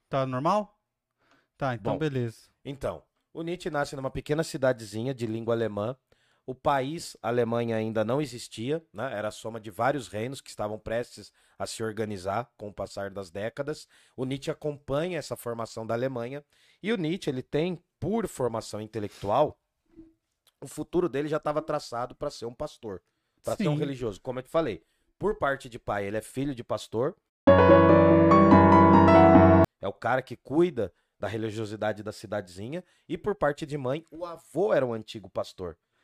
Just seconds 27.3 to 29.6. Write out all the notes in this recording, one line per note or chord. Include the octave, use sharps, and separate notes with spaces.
F#2 C#5
B4
E3 C#5
E3 D5
E3
G3 C#6
F#2 B5
E3 B5
F#2 A#5
E5
E3 F#5
F#2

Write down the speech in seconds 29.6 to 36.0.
é o cara que cuida da religiosidade da cidadezinha, e por parte de mãe, o avô era um antigo pastor.